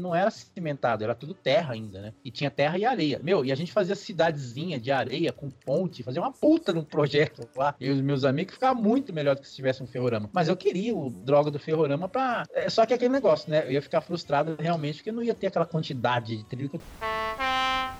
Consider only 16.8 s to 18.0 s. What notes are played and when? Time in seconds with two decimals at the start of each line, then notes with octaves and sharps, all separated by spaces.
17.02 A3
17.39 C4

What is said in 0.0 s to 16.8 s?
não era cimentado, era tudo terra ainda, né? E tinha terra e areia. Meu, e a gente fazia cidadezinha de areia com ponte, fazia uma puta de um projeto lá. E os meus amigos ficava muito melhor do que se tivesse um ferrorama. Mas eu queria o droga do ferrorama pra. É, só que aquele negócio, né? Eu ia ficar frustrado realmente porque não ia ter aquela quantidade de trilho que eu